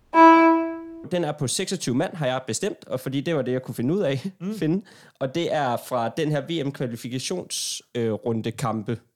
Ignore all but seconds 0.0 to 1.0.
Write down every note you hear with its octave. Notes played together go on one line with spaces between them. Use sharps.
E4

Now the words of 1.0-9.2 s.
den er på 26 mand, har jeg bestemt, og fordi det var det, jeg kunne finde ud af. Mm. finde. Og det er fra den her VM-kvalifikationsrunde øh, kampe.